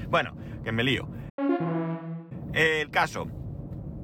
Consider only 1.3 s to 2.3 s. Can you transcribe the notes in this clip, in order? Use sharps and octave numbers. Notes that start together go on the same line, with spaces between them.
C#4
F4
E3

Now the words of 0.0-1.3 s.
Bueno, que me lío.